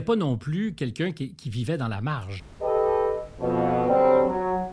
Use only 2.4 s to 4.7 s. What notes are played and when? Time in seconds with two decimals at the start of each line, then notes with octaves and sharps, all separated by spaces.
2.62 G4 A4 B4 D#5
3.40 F2 B2
3.86 D3 F#3 G3 C4
4.27 F#3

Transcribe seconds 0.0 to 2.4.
pas non plus quelqu'un qui, vivait dans la marge.